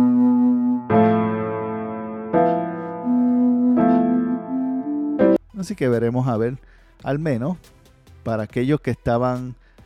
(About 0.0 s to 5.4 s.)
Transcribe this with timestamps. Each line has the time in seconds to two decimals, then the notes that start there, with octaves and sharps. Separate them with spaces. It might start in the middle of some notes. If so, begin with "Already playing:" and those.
Already playing: B2 B3
0.90 A2 F3 A3
2.33 F3 B3 E4
3.04 B3
3.77 F3 A3 E4
4.48 C4
4.84 D4
5.19 G3 C4 E4